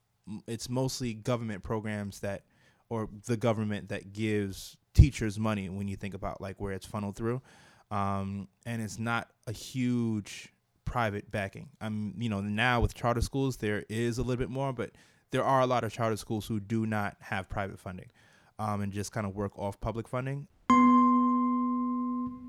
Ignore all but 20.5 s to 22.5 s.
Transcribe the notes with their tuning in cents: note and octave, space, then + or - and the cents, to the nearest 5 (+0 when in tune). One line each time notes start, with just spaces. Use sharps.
B3 +0 C6 +0